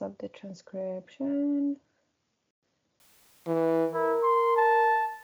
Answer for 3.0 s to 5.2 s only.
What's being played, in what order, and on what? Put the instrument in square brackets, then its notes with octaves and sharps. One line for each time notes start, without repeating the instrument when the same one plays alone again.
[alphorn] E3
[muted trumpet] E4 [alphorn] A#4
[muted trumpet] C6
A5